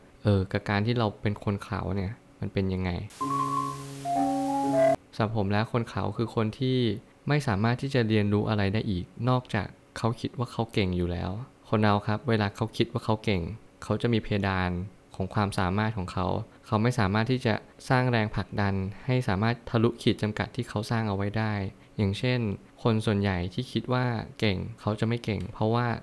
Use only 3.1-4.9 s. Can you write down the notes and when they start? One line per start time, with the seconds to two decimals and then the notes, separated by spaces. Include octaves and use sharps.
3.20 C#3 C6
3.30 C#6
3.39 C6
3.48 C#6
3.57 C6
3.69 C#4
4.05 F5
4.15 C#4 G5
4.48 G#5
4.63 C#3
4.73 E5
4.79 F5